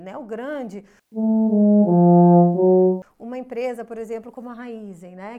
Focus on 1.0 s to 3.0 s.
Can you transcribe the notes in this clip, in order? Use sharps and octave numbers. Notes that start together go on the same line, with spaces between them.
A3
G#3
F3
F#3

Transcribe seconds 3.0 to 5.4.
uma empresa, por exemplo, como a Raizen, né?